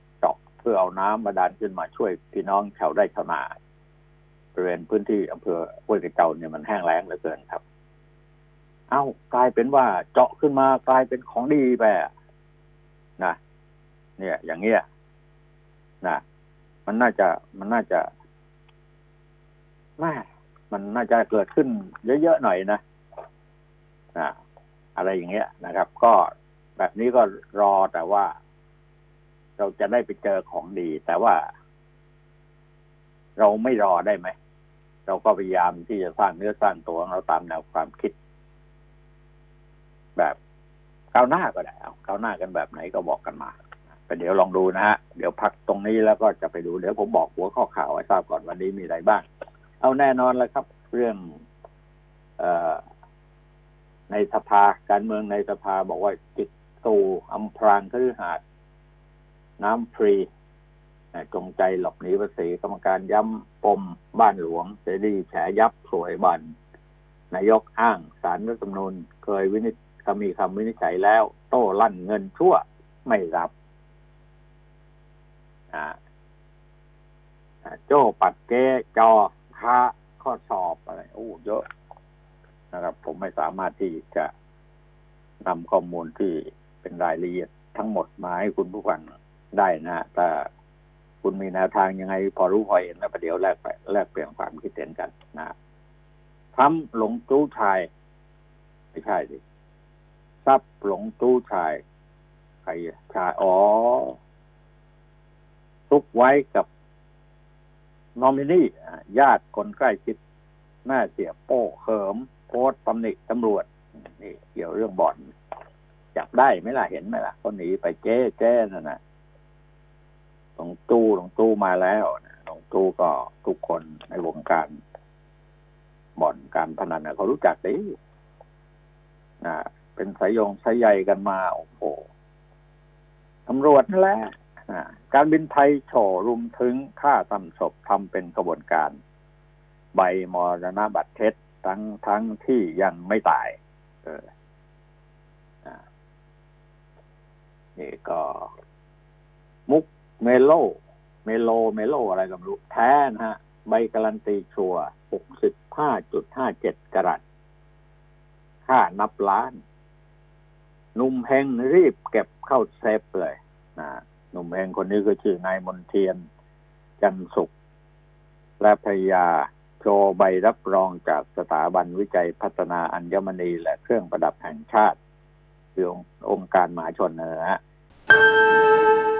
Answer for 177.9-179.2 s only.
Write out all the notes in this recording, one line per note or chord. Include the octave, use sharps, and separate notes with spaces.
A4 G6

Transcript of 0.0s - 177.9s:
เจาะเพื่อเอาน้ำบาดาลขึ้นมาช่วยพี่น้องชาวไร่ชาวนาบริเวณพื้นที่อำเภอห้วยกระเจ้าเนี่ยมันแห้งแล้งเหลือเกินครับเอ้ากลายเป็นว่าเจาะขึ้นมากลายเป็นของดีไปนะเนี่ย อย่างเงี้ยนะมันน่าจะมันน่าจะแม่มันน่าจะเกิดขึ้นเยอะๆหน่อยนะนะอะไรอย่างเงี้ยนะครับ ก็แบบนี้ก็รอแต่ว่าเราจะได้ไปเจอของดี แต่ว่าเราไม่รอได้ไหมเราก็พยายามที่จะสร้างเนื้อสร้างตัวของเราตามแนวความคิดแบบก้าวหน้าก็ได้เอาก้าวหน้ากันแบบไหนก็บอกกันมาแต่เดี๋ยวลองดูนะฮะ เดี๋ยวพักตรงนี้แล้วก็จะไปดู เดี๋ยวผมบอกหัวข้อข่าวให้ทราบก่อนวันนี้มีอะไรบ้างเอาแน่นอนแล้วครับ เรื่องเออในสภาการเมืองในสภาบอกว่าจิตตูอำพรางคฤหาสน์น้ำฟรีจงใจหลบหนีภาษีกรรมการย้ำปมบ้านหลวง เสรีแฉยับสวยบันนายกอ้างสารรัฐธรรมนูญเคยวินิจมีคำวินิจฉัยแล้ว โต้ลั่นเงินชั่วไม่รับโจ้ปัดเกจอค้าข้อสอบอะไรโอ้เยอะนะครับ ผมไม่สามารถที่จะนำข้อมูลที่เป็นรายละเอียดทั้งหมดมาให้คุณผู้ฟังได้นะแต่คุณมีแนวทางยังไง พอรู้พอเห็นแล้วประเดี๋ยวแลกไปแลกเปลี่ยนความคิดเห็นกันนะทำหลงตู้ชายไม่ใช่ดิทรัพย์หลงตู้ชายใครชายอ๋อซุกไว้กับนอมินีญาติคนใกล้ชิดแม่เสียโป้เขิมโพสตำหนิตำรวจนี่เกี่ยวเรื่องบ่อนจับได้ไหมล่ะเห็นไหมล่ะคนหนีไปเจ๊เจ๊นั่นนะหลงตู้หลงตู้มาแล้วหลงตู้ก็ทุกคนในวงการบ่อนการพนันเขารู้จักดินะเป็นสายยงสายใยกันมาโอ้โหตำรวจนั่นแหละการบินไทยโฉรุมถึงฆ่าตำศพทำเป็นกระบวนการใบมรณบัตรเท็จทั้งทั้งที่ยังไม่ตายเออนี่ก็มุกเมโลเมโลเมโลอะไรก็ไม่รู้ แท้นะฮะใบการันตีชัวร์หกสิบห้าจุดห้าเจ็ดกะรัตค่านับล้านหนุ่มแหงรีบเก็บเข้าเซฟเลยนะหนุ่มเองคนนี้ก็ชื่อนายมนเทียนจันสุขและภรยาโชว์ใบรับรองจากสถาบันวิจัยพัฒนาอัญมณีและเครื่องประดับแห่งชาติคือองค์การมาชนนะฮะ